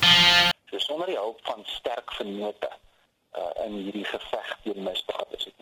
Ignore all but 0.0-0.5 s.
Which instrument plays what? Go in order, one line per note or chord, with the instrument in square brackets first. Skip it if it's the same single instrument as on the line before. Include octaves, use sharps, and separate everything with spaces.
[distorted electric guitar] F3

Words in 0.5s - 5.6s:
So sonder die hulp van sterk vennote uh, in hierdie geveg teen misdaad is dit